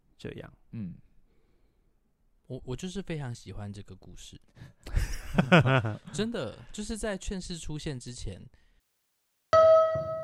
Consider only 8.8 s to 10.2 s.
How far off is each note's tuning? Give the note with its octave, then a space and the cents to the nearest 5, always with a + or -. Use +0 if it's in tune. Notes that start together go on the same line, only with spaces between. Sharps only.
E5 -45